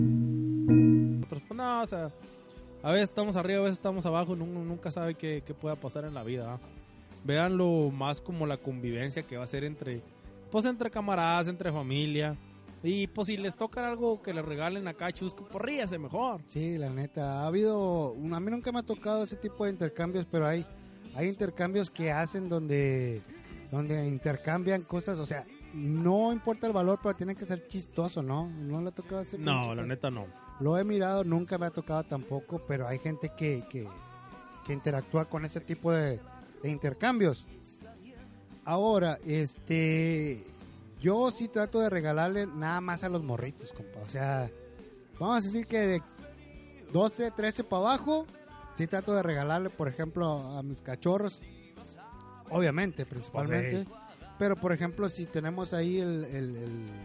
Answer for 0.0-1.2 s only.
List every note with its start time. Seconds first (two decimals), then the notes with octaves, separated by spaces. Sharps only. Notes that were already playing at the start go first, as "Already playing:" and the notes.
Already playing: B2 A#3 D#4
0.68 B2 A#3 D#4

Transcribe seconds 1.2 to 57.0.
otros. Pues no, o sea, a veces estamos arriba, a veces estamos abajo, uno nunca sabe qué, qué pueda pasar en la vida. ¿va? Véanlo más como la convivencia que va a ser entre, pues entre camaradas, entre familia. Y pues si les toca algo que les regalen acá, chusco, pues ríase mejor. Sí, la neta, ha habido, a mí nunca me ha tocado ese tipo de intercambios, pero hay, hay intercambios que hacen donde, donde intercambian cosas, o sea, no importa el valor, pero tiene que ser chistoso, ¿no? No le ha tocado ese No, la neta no. Lo he mirado, nunca me ha tocado tampoco, pero hay gente que, que, que interactúa con ese tipo de, de intercambios. Ahora, este, yo sí trato de regalarle nada más a los morritos, compa. O sea, vamos a decir que de 12, 13 para abajo, sí trato de regalarle, por ejemplo, a mis cachorros. Obviamente, principalmente. Pero, por ejemplo, si tenemos ahí el, el- el